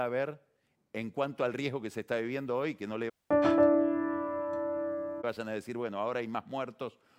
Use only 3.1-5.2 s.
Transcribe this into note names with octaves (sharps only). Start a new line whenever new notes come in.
D4
E4
D4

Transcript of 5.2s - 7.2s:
vayan a decir, bueno, ahora hay más muertos